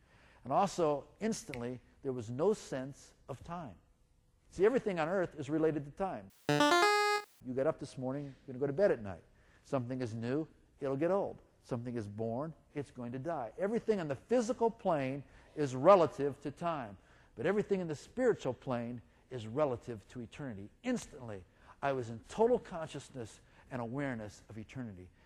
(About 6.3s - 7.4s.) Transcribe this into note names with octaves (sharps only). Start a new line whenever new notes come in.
D3
D4
F4
G#4